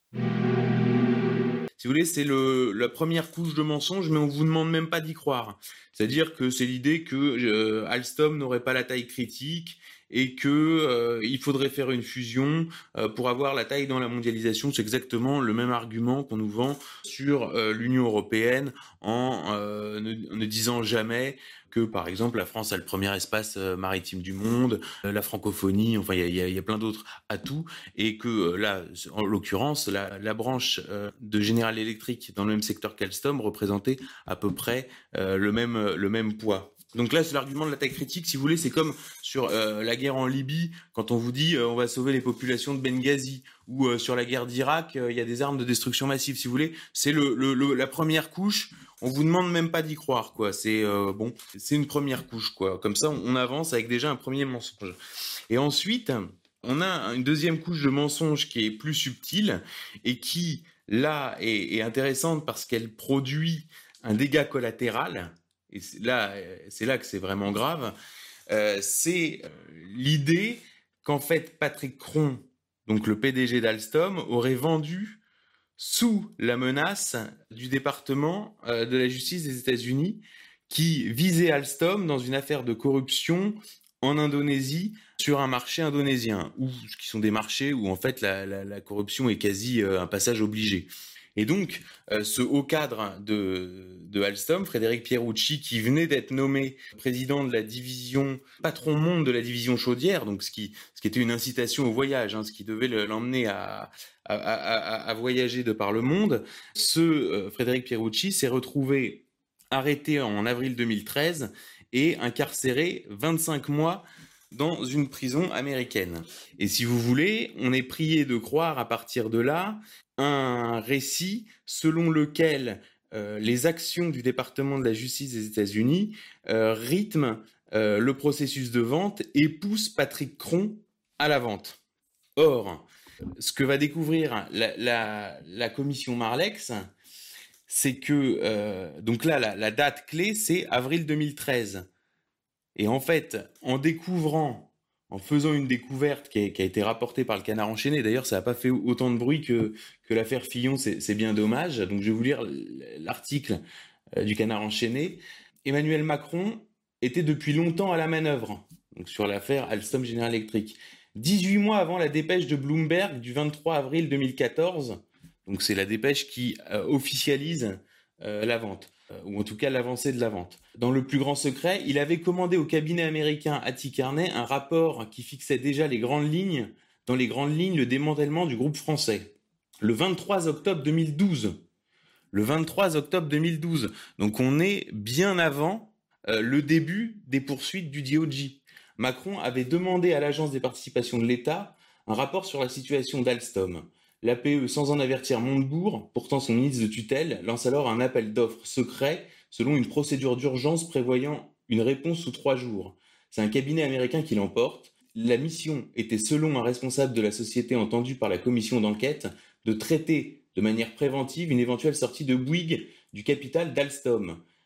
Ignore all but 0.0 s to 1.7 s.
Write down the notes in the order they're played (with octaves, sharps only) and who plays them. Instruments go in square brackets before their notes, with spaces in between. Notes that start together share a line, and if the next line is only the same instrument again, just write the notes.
[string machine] B2 E3 G#3 A#3 F#4 G4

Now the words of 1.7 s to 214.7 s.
vous voulez, c'est le la première couche de mensonge, mais on vous demande même pas d'y croire. C'est-à-dire que c'est l'idée que euh, Alstom n'aurait pas la taille critique et que euh, il faudrait faire une fusion euh, pour avoir la taille dans la mondialisation. C'est exactement le même argument qu'on nous vend sur euh, l'Union européenne en ne, ne, disant jamais que par exemple la France a le premier espace maritime du monde, la francophonie, enfin il y a, y a, plein d'autres atouts et que là en l'occurrence la, la, branche de General Electric dans le même secteur qu'Alstom représentait à peu près le même le même poids. Donc là, c'est l'argument de la taille critique. Si vous voulez, c'est comme sur euh, la guerre en Libye, quand on vous dit euh, on va sauver les populations de Benghazi, ou euh, sur la guerre d'Irak, il y a des armes de destruction massive. Si vous voulez, c'est le, le, la première couche. On vous demande même pas d'y croire, quoi. C'est bon, c'est une première couche, quoi. Comme ça, on avance avec déjà un premier mensonge. Et ensuite, on a une deuxième couche de mensonge qui est plus subtile et qui là est, est intéressante parce qu'elle produit un dégât collatéral et là, c'est là que c'est vraiment grave, euh, c'est euh, l'idée qu'en fait Patrick Cron, donc le PDG d'Alstom, aurait vendu sous la menace du département euh, de la justice des États-Unis qui visait Alstom dans une affaire de corruption en Indonésie sur un marché indonésien, ou qui sont des marchés où en fait la, corruption est quasi un passage obligé. Et donc, euh, ce haut cadre de, de Alstom, Frédéric Pierucci, qui venait d'être nommé président de la division, patron monde de la division chaudière, donc ce qui, ce qui était une incitation au voyage, hein, ce qui devait l'emmener à, à, à, à, voyager de par le monde, ce euh, Frédéric Pierucci s'est retrouvé arrêté en avril 2013 et incarcéré 25 mois dans une prison américaine. Et si vous voulez, on est prié de croire à partir de là un récit selon lequel euh, les actions du département de la justice des États-Unis euh, rythment euh, le processus de vente et poussent Patrick Cron à la vente. Or, ce que va découvrir la, commission Marlex, c'est que donc là la date clé c'est avril 2013. Et en fait, en découvrant en faisant une découverte qui a, été rapportée par le Canard enchaîné. D'ailleurs, ça n'a pas fait autant de bruit que, l'affaire Fillon, c'est bien dommage. Donc, je vais vous lire l'article euh, du Canard enchaîné. Emmanuel Macron était depuis longtemps à la manœuvre. sur l'affaire Alstom General Electric. 18 mois avant la dépêche de Bloomberg du 23 avril 2014, donc c'est la dépêche qui euh, officialise euh, la vente, ou en tout cas l'avancée de la vente. Dans le plus grand secret, il avait commandé au cabinet américain Carney un rapport qui fixait déjà les grandes lignes, dans les grandes lignes, le démantèlement du groupe français. Le 23 octobre 2012. Le 23 octobre 2012. Donc on est bien avant le début des poursuites du DOJ. Macron avait demandé à l'Agence des participations de l'État un rapport sur la situation d'Alstom. L'APE, sans en avertir Montebourg, pourtant son ministre de tutelle, lance alors un appel d'offres secret selon une procédure d'urgence prévoyant une réponse sous trois jours. C'est un cabinet américain qui l'emporte. La mission était, selon un responsable de la société entendu par la commission d'enquête, de traiter de manière préventive une éventuelle sortie de Bouygues du capital d'Alstom.